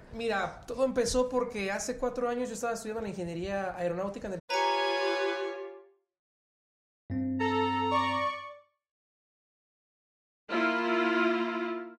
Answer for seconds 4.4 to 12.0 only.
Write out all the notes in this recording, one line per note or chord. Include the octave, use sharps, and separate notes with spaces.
F4 G4 B4 C#5 G#5 A#5 C#7
G2 C4
A4 A#5
D5 C#6
A#3 E4 F4